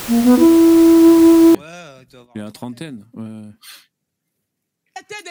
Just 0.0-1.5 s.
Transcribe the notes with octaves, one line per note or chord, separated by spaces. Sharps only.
A#3
B3
E4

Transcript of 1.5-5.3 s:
il doit avoir- Il a la trentaine. Ouais. Arrêtez